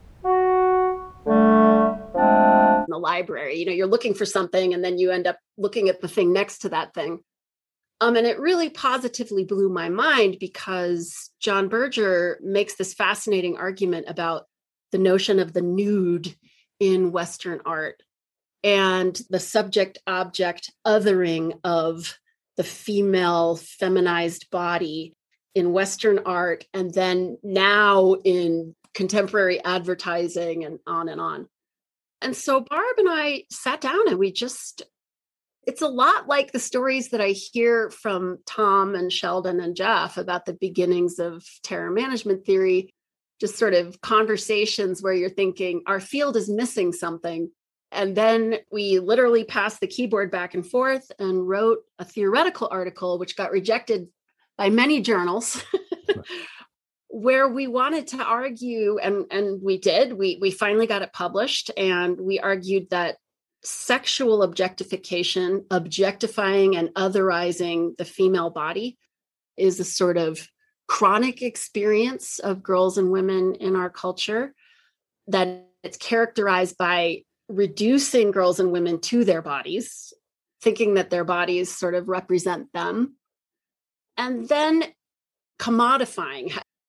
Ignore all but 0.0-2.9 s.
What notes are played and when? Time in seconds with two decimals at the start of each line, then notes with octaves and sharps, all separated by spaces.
0.24 F#4
1.27 D3 G3 A3
2.15 F3 G#3 A3 C4 D4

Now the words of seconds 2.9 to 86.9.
the library. You know, you're looking for something, and then you end up looking at the thing next to that thing. Um, and it really positively blew my mind because John Berger makes this fascinating argument about the notion of the nude in Western art and the subject object othering of the female feminized body in Western art, and then now in contemporary advertising and on and on. And so Barb and I sat down and we just, it's a lot like the stories that I hear from Tom and Sheldon and Jeff about the beginnings of terror management theory, just sort of conversations where you're thinking, our field is missing something. And then we literally passed the keyboard back and forth and wrote a theoretical article, which got rejected by many journals where we wanted to argue and and we did. We we finally got it published and we argued that sexual objectification objectifying and otherizing the female body is a sort of chronic experience of girls and women in our culture that it's characterized by reducing girls and women to their bodies thinking that their bodies sort of represent them and then commodifying,